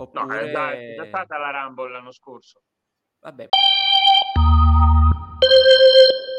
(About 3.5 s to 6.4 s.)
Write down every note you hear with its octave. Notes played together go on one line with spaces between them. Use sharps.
G5
D#2
C5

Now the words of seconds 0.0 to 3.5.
Oppure... è già, è già stata la Rumble l'anno scorso. Vabbè,